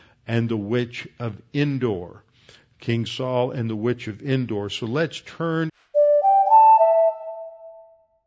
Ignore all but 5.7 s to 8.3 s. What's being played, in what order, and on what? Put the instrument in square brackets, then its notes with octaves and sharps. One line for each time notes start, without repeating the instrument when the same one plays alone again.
[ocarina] D5
G5
G5
A5
E5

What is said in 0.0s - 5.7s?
and the witch of Endor. King Saul and the witch of Endor. So let's turn